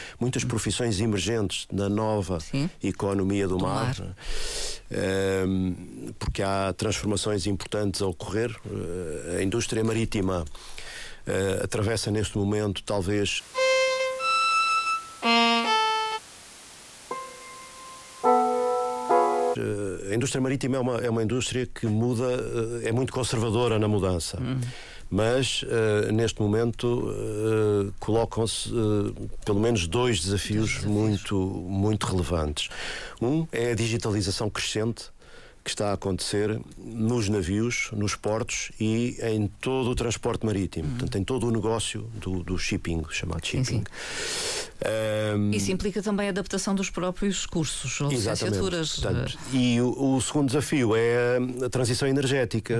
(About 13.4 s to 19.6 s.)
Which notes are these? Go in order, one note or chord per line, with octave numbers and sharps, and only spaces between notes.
C5
E6
A#3
A4
C5
B3 A4 B4 F#5
F4 G#4 B4 C#5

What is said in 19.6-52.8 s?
Uh, a indústria marítima é uma, é uma indústria que muda, uh, é muito conservadora na mudança. Uhum mas uh, neste momento uh, colocam-se uh, pelo menos dois desafios, desafios, muito, muito relevantes. Um é a digitalização crescente que está a acontecer nos navios, nos portos e em todo o transporte marítimo, uhum. portanto, em todo o negócio do, do shipping, chamado shipping. Sim, sim. Um, Isso implica também a adaptação dos próprios cursos ou licenciaturas. Portanto, e o, o, segundo desafio é a transição energética.